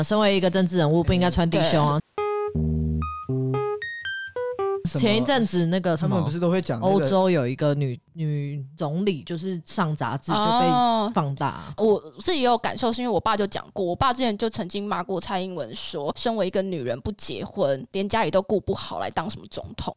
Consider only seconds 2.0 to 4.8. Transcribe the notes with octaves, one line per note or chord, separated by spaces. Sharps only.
G#4
D#2
D#6
C3
G#4
A#6
G6
B4
G4